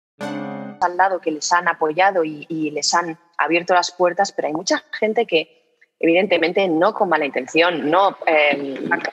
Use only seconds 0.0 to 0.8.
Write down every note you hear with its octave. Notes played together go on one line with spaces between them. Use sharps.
C#3 G#3 C4 D4 F#5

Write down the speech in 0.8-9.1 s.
al lado que les han apoyado y, y les han abierto las puertas, pero hay mucha gente que evidentemente no con mala intención, no, em,